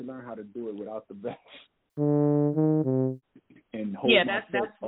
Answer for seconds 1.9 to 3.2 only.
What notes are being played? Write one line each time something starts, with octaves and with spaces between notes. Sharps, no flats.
D3
D#3
C3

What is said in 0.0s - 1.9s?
learn how to do it without the vest